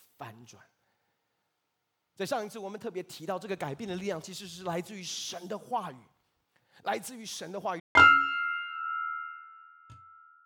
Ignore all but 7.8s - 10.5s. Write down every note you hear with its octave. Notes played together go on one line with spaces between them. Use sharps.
E6 F6 C7